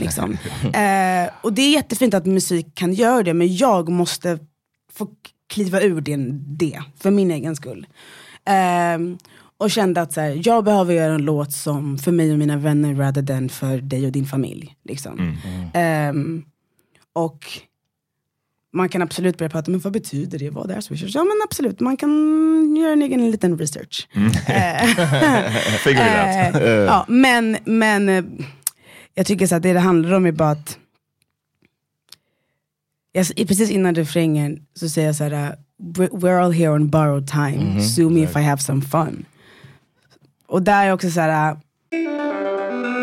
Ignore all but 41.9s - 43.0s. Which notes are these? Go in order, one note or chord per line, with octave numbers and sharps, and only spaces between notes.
E4
D4
D4
G3
G3
G3
B3
B3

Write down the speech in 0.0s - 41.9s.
Liksom. eh, och det är jättefint att musik kan göra det, men jag måste få kliva ur det, det för min egen skull. Ehm, och kände att så här, jag behöver göra en låt som för mig och mina vänner rather than för dig och din familj. Liksom. Ehm, och man kan absolut börja prata, men vad betyder det? Vad är swishers? Ja men absolut, man kan göra en egen liten research. Figure it out. Eh, ja, men men eh, jag tycker så att det det handlar om är bara att jag, precis innan refrängen så säger jag så här, "We- we're all here on borrowed time, sue me if I have some fun. Och där är också så här,